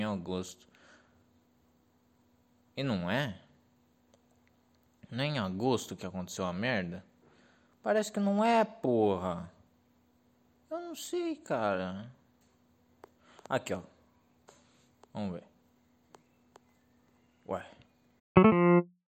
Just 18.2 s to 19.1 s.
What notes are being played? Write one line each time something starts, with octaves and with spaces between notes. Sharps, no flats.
F#3
A3
F3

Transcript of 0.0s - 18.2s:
em agosto. E não é? Não é em agosto que aconteceu a merda? Parece que não é, porra. Eu não sei, cara. Aqui, ó. Vamos ver. Ué.